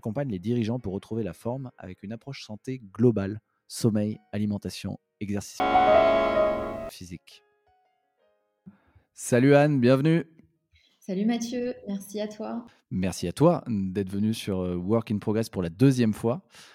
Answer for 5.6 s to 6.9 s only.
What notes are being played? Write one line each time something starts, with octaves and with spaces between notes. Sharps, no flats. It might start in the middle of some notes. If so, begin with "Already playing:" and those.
Already playing: A#2 G#3 C#4 E4 F#5
F#5
D#5
E5
D#5